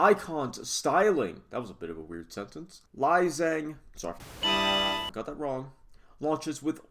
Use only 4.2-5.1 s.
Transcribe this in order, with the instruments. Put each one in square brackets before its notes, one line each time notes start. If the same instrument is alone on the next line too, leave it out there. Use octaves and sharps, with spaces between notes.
[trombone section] G2 G3 [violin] E4 [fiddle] A5 D#6 [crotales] F#7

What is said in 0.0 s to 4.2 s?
icons styling. That was a bit of a weird sentence. Lai sorry if